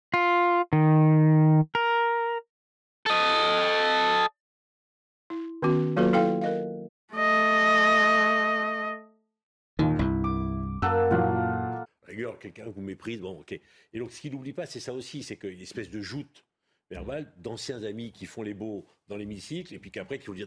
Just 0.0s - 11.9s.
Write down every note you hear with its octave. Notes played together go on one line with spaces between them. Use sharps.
F4
D#3
A#4
A4 D#5
E4
D#3 B3 C#4 F#4
F#3 A#3 F4 F#4 A4 B4
E4 A4 F5 G5
A#4 D#5 F5
A3 D#5
D#2 A#2 D#3
C2 G2 E4
D6
F#2 A#3 A4 F#5 E6
A#2 E3 F#3 F4 F#5